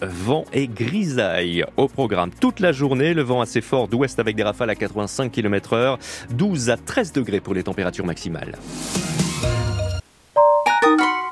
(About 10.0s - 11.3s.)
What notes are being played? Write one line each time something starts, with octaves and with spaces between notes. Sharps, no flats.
D5 A#5 C6
G#5 A#5 F#6 A#6 D7
D#4 A#4 G5 D#6 A6
F#4 B5 C6 F6 C#7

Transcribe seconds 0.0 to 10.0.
Vent et grisaille au programme toute la journée. Le vent assez fort d'ouest avec des rafales à 85 km heure. 12 à 13 degrés pour les températures maximales.